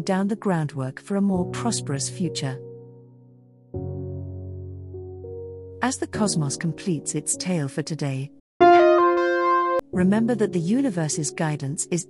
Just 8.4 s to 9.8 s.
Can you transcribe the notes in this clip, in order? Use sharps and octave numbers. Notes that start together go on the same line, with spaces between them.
F4 F5
D#5
C5
C5